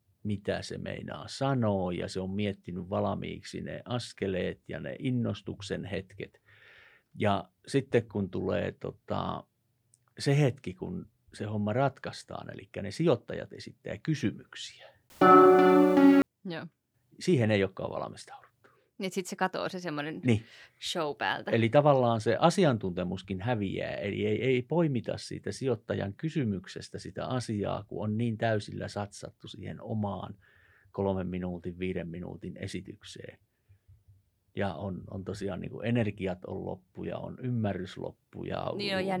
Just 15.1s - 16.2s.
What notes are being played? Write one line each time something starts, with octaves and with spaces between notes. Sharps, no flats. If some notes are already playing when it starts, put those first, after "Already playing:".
F#3 D4
D4
C#4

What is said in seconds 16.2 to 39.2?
Joo. siihen ei olekaan valmistauduttu. Niin sitten se katoo se semmoinen Niin. show päältä. Eli tavallaan se asiantuntemuskin häviää, eli ei, ei poimita siitä sijoittajan kysymyksestä sitä asiaa, kun on niin täysillä satsattu siihen omaan kolmen minuutin, viiden minuutin esitykseen. Ja on, on tosiaan niin kuin energiat on loppu ja on ymmärrys loppu ja Niin